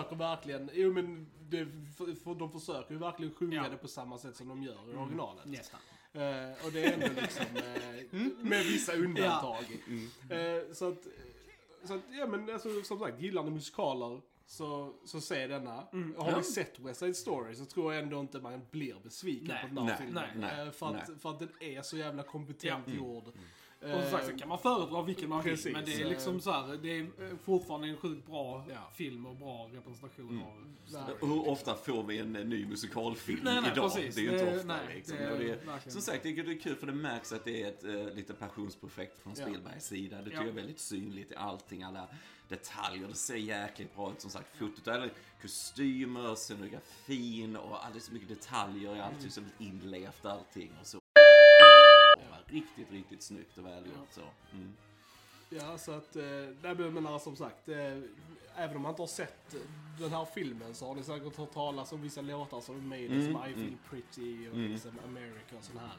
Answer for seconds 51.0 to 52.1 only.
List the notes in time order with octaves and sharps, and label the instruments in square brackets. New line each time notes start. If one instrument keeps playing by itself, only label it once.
[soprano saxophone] D5 [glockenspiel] G#6
[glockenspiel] D#6 G#6 F#7